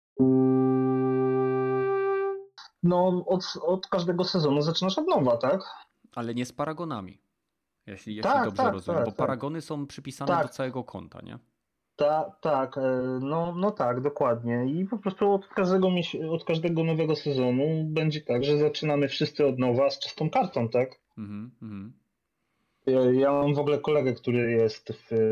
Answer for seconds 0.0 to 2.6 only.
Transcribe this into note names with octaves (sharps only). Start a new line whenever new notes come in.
C3 G4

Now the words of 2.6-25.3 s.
no, od, od każdego sezonu zaczynasz od nowa, tak? Ale nie z paragonami, jeśli, jeśli tak, dobrze tak, rozumiem, tak, bo tak. paragony są przypisane tak. do całego konta, nie? Tak, tak, e, no, no tak, dokładnie. I po prostu od każdego, od każdego nowego sezonu będzie tak, że zaczynamy wszyscy od nowa z czystą kartą, tak? Mhm, mhm. Ja, ja, mam w ogóle kolegę, który jest, w,